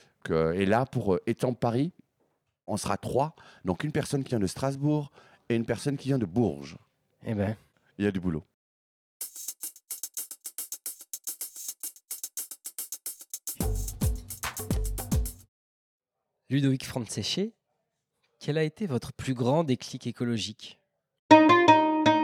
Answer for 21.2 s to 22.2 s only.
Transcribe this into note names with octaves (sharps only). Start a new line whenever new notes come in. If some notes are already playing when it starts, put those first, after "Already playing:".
D#4
F4
D#4
D#4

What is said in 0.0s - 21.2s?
Et là, pour euh, Étampes Paris, on sera trois. Donc une personne qui vient de Strasbourg et une personne qui vient de Bourges. Eh ben, Il y a du boulot. Ludovic Franceschi, quel a été votre plus grand déclic écologique?